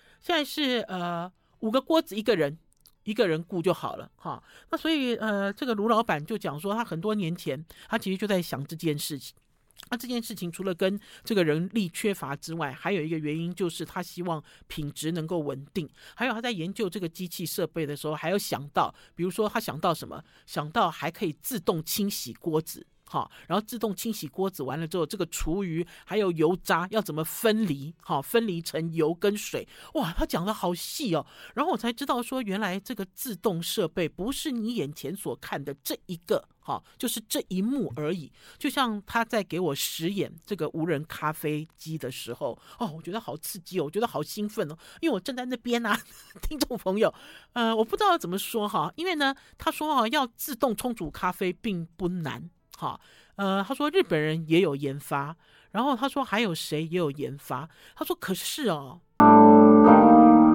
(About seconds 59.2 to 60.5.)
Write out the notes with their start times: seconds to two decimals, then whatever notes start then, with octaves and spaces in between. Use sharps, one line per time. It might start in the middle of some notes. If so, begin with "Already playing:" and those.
Already playing: A2 G3 D4 G4
59.84 D#3 G3 A#3 D#4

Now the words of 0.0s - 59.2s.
现在是呃五个锅子一个人一个人顾就好了哈。那所以呃这个卢老板就讲说，他很多年前他其实就在想这件事情。那这件事情除了跟这个人力缺乏之外，还有一个原因就是他希望品质能够稳定。还有他在研究这个机器设备的时候，还有想到，比如说他想到什么？想到还可以自动清洗锅子。好，然后自动清洗锅子完了之后，这个厨余还有油渣要怎么分离？好，分离成油跟水。哇，他讲的好细哦。然后我才知道说，原来这个自动设备不是你眼前所看的这一个，好，就是这一幕而已。就像他在给我实演这个无人咖啡机的时候，哦，我觉得好刺激哦，我觉得好兴奋哦，因为我站在那边啊，听众朋友，呃，我不知道怎么说哈，因为呢，他说啊，要自动冲煮咖啡并不难。好，呃，他说日本人也有研发，然后他说还有谁也有研发，他说可是哦，